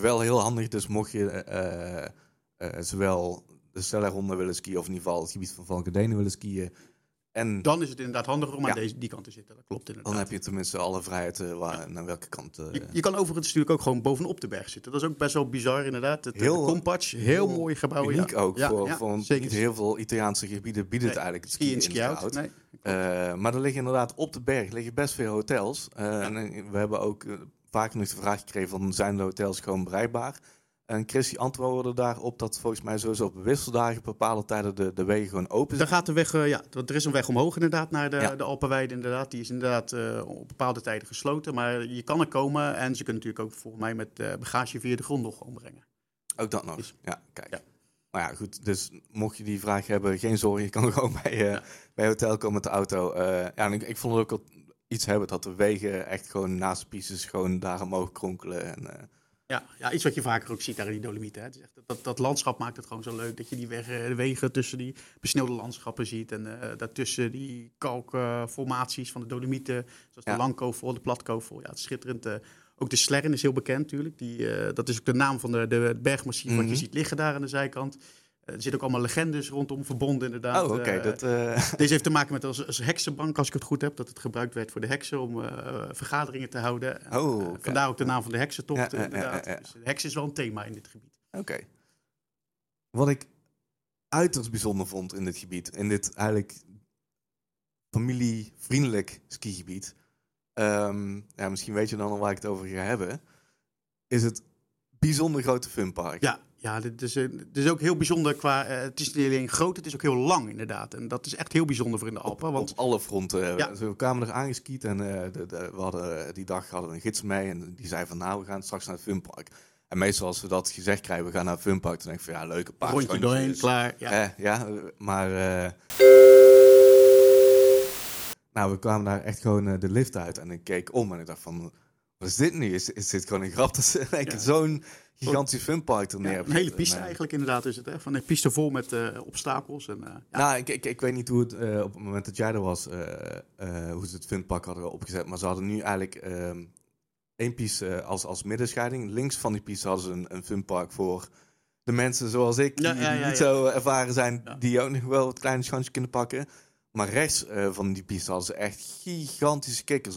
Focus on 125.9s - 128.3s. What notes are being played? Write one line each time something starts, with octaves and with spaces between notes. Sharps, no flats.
G4 C5